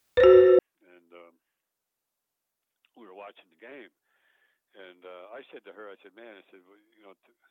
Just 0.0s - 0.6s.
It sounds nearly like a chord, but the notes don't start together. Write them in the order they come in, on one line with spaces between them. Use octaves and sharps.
B4 C5 F#4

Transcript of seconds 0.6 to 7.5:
and um, we were watching the game. And uh, I said to her, I said, "Man, I said, well, you know, to,